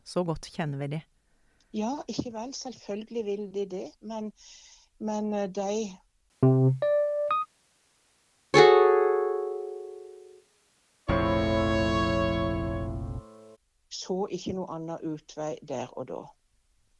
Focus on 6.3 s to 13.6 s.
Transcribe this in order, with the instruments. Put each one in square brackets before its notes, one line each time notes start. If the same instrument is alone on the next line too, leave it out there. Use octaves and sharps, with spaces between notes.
[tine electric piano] C3
D5
D#6
[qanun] F#4 G#4 A4 C#5
[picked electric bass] F1 A#1 F2 [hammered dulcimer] A2 C5 C#6 [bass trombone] E4 [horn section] C#5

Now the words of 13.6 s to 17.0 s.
så ikke noe annen utvei der og da.